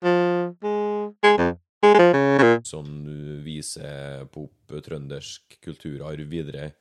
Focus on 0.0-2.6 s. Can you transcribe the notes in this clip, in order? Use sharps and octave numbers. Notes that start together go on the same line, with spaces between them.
F3
G#3
G#3
F2
G#3
G#3
F3
C#3
C#3
A#2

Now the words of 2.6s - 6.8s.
sånn visepop, trøndersk kulturarv videre.